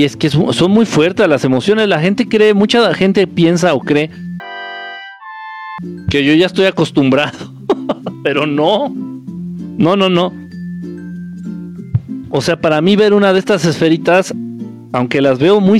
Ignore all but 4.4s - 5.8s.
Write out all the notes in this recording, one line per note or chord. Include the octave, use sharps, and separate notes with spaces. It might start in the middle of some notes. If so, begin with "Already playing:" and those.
Already playing: G3 B3 F4 G5 B5
A5 C6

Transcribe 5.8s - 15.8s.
que yo ya estoy acostumbrado. Pero no. No, no, no. O sea, para mí ver una de estas esferitas, aunque las veo muy